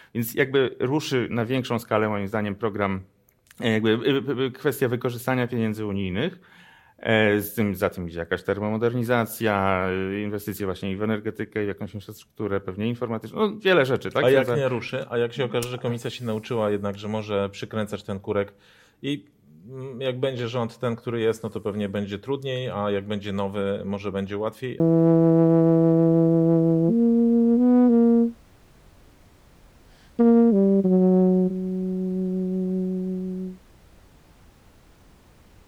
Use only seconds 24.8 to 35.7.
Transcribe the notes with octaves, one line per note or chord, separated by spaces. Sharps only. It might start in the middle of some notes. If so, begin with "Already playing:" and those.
Already playing: E3
A#3
B3
A#3
A#3
G3
F#3
F#3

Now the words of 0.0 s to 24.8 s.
Więc jakby ruszy na większą skalę, moim zdaniem, program, e, jakby e, e, kwestia wykorzystania pieniędzy unijnych. Z tym, za tym idzie jakaś termomodernizacja, inwestycje właśnie w energetykę, w jakąś infrastrukturę, pewnie informatyczną, no wiele rzeczy. Tak? A jak nie ruszy, a jak się okaże, że komisja się nauczyła jednak, że może przykręcać ten kurek i mm, jak będzie rząd ten, który jest, no to pewnie będzie trudniej, a jak będzie nowy, może będzie łatwiej,